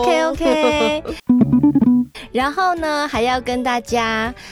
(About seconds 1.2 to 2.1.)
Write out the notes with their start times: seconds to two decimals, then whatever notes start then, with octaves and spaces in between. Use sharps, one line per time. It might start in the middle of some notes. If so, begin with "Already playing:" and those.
1.29 B3
1.40 C#3 A3
1.46 D2
1.53 B3
1.63 D4
1.75 C#4
1.81 A3
1.86 B3